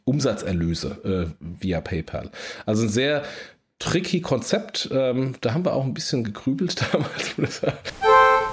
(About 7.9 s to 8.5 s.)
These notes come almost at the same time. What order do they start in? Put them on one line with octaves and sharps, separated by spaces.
G5 A4 C5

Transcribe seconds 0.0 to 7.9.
Umsatzerlöse äh, via PayPal. Also ein sehr tricky Konzept. Ähm, da haben wir auch ein bisschen gegrübelt damals,